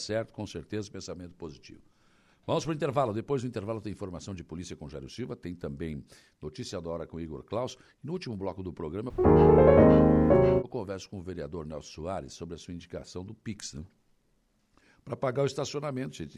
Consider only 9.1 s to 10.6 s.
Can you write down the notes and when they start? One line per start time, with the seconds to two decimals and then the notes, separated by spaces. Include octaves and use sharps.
9.18 F#4
9.24 D#2 D#3 F#3 G#4
9.39 G#4
9.48 A4
9.58 C5
9.67 C#5
9.77 D#2 D#3 G#3 C4 D#5
10.30 C3 F#3 C4 C#5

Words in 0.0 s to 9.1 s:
certo, com certeza, pensamento positivo. Vamos para o intervalo. Depois do intervalo tem informação de polícia com Jairo Silva, tem também notícia da hora com Igor Klaus. E no último bloco do programa